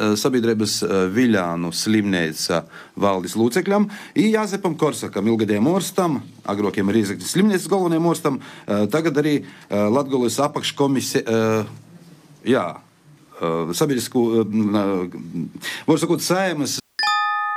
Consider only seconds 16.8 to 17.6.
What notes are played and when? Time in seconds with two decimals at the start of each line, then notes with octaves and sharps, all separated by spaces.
16.99 A6
17.03 G#5
17.07 D#6